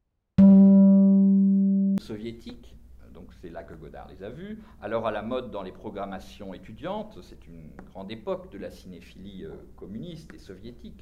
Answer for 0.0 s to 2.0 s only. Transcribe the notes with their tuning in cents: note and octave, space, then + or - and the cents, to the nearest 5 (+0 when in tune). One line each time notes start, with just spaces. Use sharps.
G3 -5